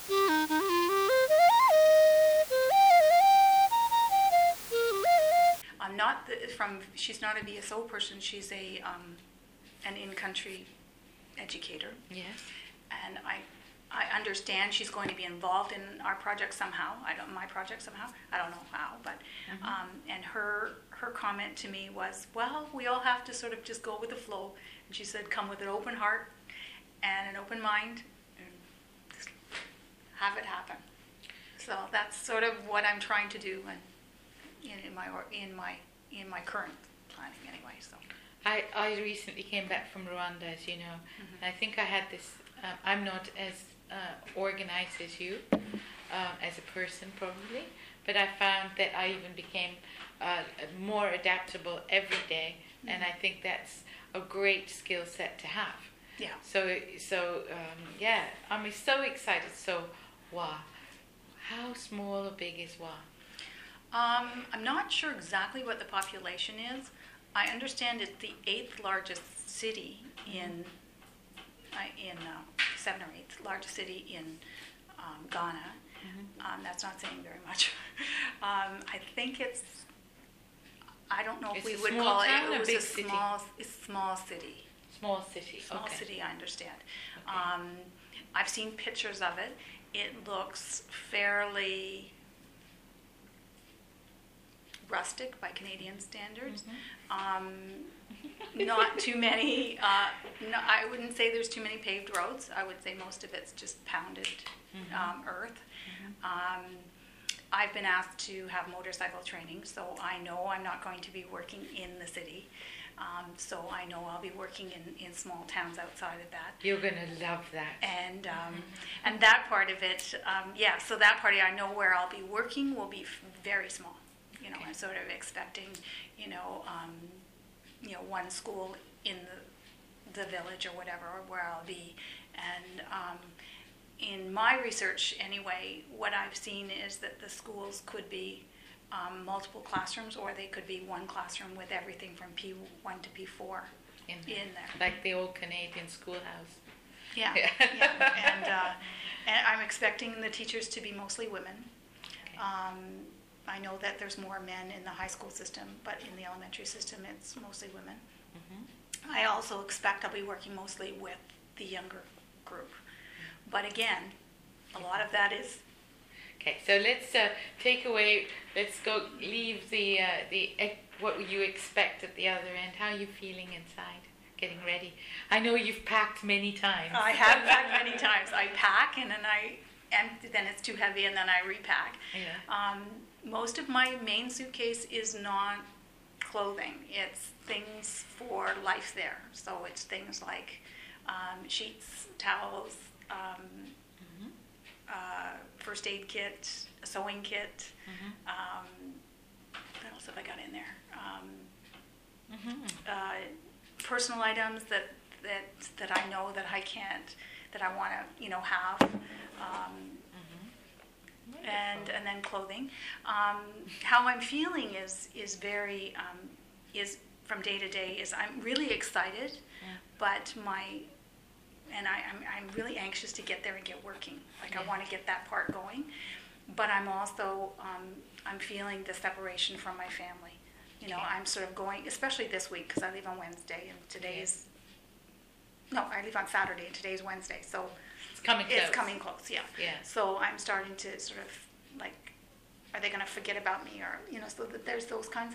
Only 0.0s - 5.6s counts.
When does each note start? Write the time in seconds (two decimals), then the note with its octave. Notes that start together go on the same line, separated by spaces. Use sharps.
0.09 G4
0.29 D#4
0.49 D#4
0.60 G4
0.69 F4
0.89 G4
1.09 C5
1.29 D#5
1.39 F5
1.50 A#5
1.60 C6
1.70 D#5
2.50 C5
2.71 G5
2.90 F5
3.00 D#5
3.11 F5
3.20 G5
3.71 A#5
3.91 A#5
4.11 G5
4.31 F5
4.71 A#4
4.91 G4
5.04 F5
5.18 D#5
5.32 F5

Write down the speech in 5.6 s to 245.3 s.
I'm not the, from. She's not a BSO person. She's a um, an in-country educator, Yes. and I I understand she's going to be involved in our project somehow. I don't my project somehow. I don't know how, but um, and her her comment to me was, well, we all have to sort of just go with the flow. And she said, come with an open heart and an open mind, and just have it happen. So that's sort of what I'm trying to do, and in, in my in my in my current planning anyway. So I, I recently came back from Rwanda, as you know. Mhm. I think I had this. Um, I'm not as uh, organized as you, um, as a person probably, but I found that I even became uh, more adaptable every day, and I think that's a great skill set to have. yeah. So, so um, yeah, I'm so excited. So, wow, how small or big is Wa? Um, I'm not sure exactly what the population is. I understand it's the eighth largest city in uh, in uh, seven or eighth largest city in um, Ghana. Um, that's not saying very much. um, I think it's. I don't know if It's we would call it. It was a city? small, it's a small city. Small city. Small okay. city, I understand. Okay. Um, I've seen pictures of it. It looks fairly rustic by Canadian standards. Mhm. Um, not too many. Uh, no, I wouldn't say there's too many paved roads. I would say most of it's just pounded Mhm. um, earth. Um, I've been asked to have motorcycle training, so I know I'm not going to be working in the city. Um, so I know I'll be working in, in small towns outside of that You're gonna love that. and um, and that part of it, um, yeah. So that part, I know where I'll be working will be very small. You know, Okay. I'm sort of expecting, you know, um, you know, one school in the the village or whatever, where I'll be, and. Um, in my research, anyway, what I've seen is that the schools could be um, multiple classrooms, or they could be one classroom with everything from P1 to P4 in, in there. like the old Canadian schoolhouse. Yeah, Yeah. yeah. And, uh, and I'm expecting the teachers to be mostly women. Okay. Um, I know that there's more men in the high school system, but in the elementary system, it's mostly women. Mhm. I also expect I'll be working mostly with the younger group. But again, a lot of that is, Okay, so let's uh, take away. Let's go. Leave the uh, the what you expect at the other end. How are you feeling inside? Getting ready. I know you've packed many times. I have packed many times. I pack and then I empty, then it's too heavy and then I repack. Yeah. Um, most of my main suitcase is not clothing. It's things for life there. So it's things like um, sheets, towels, um, Mhm. uh, first aid kit, a sewing kit. Mhm. Um, what else have I got in there? Um, Mhm. uh, personal items that that that I know that I can't that I want to you know have. Um, Mhm. and and then clothing. Um, how I'm feeling is is very um, is from day to day is I'm really excited, Yeah. but my and I, I'm I'm really anxious to get there and get working. Like I want to get that part going, but I'm also um, I'm feeling the separation from my family. You know, Okay. I'm sort of going, especially this week because I leave on Wednesday and today's. No, I leave on Saturday and today's Wednesday, so It's coming close. it's coming close, yeah. Yeah. So I'm starting to sort of like, are they going to forget about me, or you know, so that there's those kinds